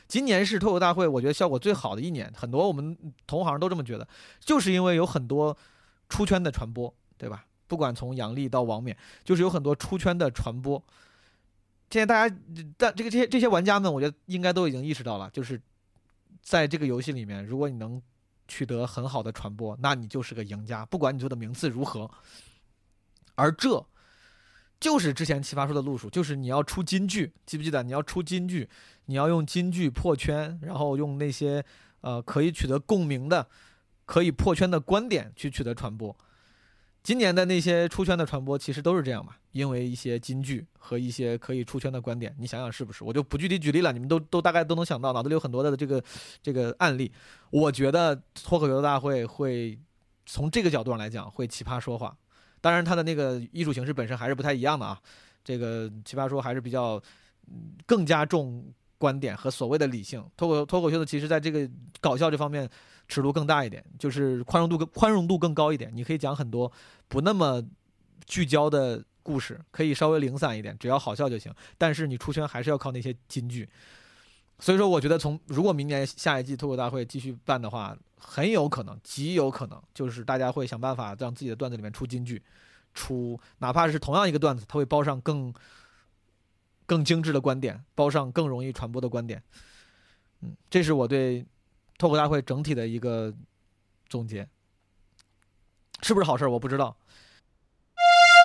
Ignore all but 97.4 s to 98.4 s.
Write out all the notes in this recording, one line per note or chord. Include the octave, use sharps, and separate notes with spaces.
F5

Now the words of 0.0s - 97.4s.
今年是脱口大会，我觉得效果最好的一年，很多我们同行都这么觉得，就是因为有很多出圈的传播，对吧？不管从杨笠到王冕，就是有很多出圈的传播。现在大家，但这个这些这些玩家们，我觉得应该都已经意识到了，就是在这个游戏里面，如果你能取得很好的传播，那你就是个赢家，不管你做的名次如何。而这。就是之前奇葩说的路数，就是你要出金句，记不记得？你要出金句，你要用金句破圈，然后用那些呃可以取得共鸣的、可以破圈的观点去取得传播。今年的那些出圈的传播其实都是这样嘛，因为一些金句和一些可以出圈的观点，你想想是不是？我就不具体举例了，你们都都大概都能想到，脑子里有很多的这个这个案例。我觉得脱口秀大会会从这个角度上来讲，会奇葩说话。当然，它的那个艺术形式本身还是不太一样的啊。这个奇葩说还是比较更加重观点和所谓的理性。脱口脱口秀的其实在这个搞笑这方面尺度更大一点，就是宽容度更宽容度更高一点。你可以讲很多不那么聚焦的故事，可以稍微零散一点，只要好笑就行。但是你出圈还是要靠那些金句。所以说，我觉得从如果明年下一季脱口大会继续办的话，很有可能，极有可能就是大家会想办法让自己的段子里面出金句，出哪怕是同样一个段子，他会包上更更精致的观点，包上更容易传播的观点。嗯，这是我对脱口大会整体的一个总结，是不是好事我不知道。